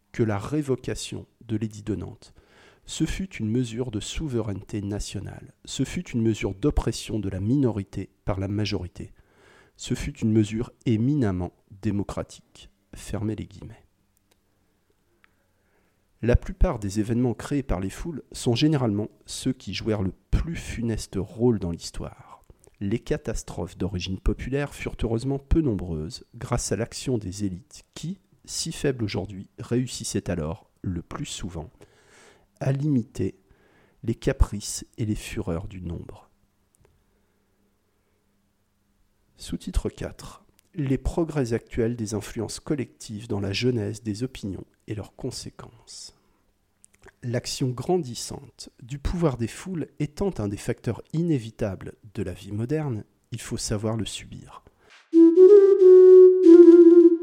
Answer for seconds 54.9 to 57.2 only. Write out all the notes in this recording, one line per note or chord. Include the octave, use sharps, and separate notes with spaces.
E4
F#4
G#4
G4
F#4
E4
F4
E4
F4
E4
F4
E4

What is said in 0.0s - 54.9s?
que la révocation de l'édit de Nantes. Ce fut une mesure de souveraineté nationale, ce fut une mesure d'oppression de la minorité par la majorité, ce fut une mesure éminemment démocratique. Fermez les guillemets. La plupart des événements créés par les foules sont généralement ceux qui jouèrent le plus funeste rôle dans l'histoire. Les catastrophes d'origine populaire furent heureusement peu nombreuses grâce à l'action des élites qui, si faibles aujourd'hui, réussissaient alors, le plus souvent, à limiter les caprices et les fureurs du nombre. Sous-titre 4 Les progrès actuels des influences collectives dans la genèse des opinions et leurs conséquences l'action grandissante du pouvoir des foules étant un des facteurs inévitables de la vie moderne, il faut savoir le subir.